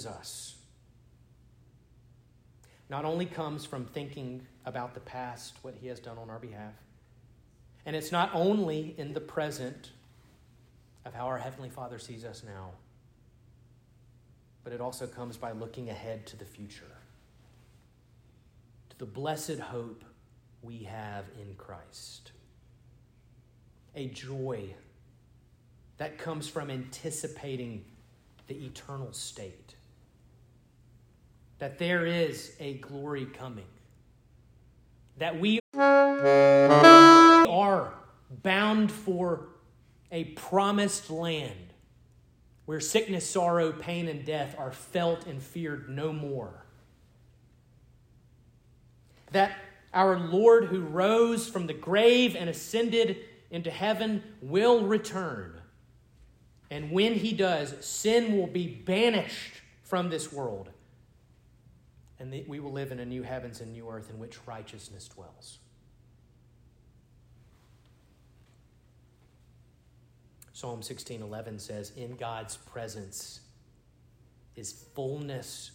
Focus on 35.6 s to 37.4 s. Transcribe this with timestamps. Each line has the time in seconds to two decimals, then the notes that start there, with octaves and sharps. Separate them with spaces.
35.76 C#4
36.21 C#3
36.68 D3
36.83 E4